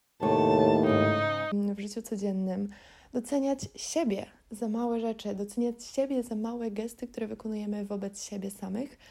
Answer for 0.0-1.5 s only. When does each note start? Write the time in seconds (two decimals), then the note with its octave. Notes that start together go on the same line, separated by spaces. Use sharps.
0.22 D#2 A2 C3 A3 C#5 A5
0.86 G#2 C#3 D#4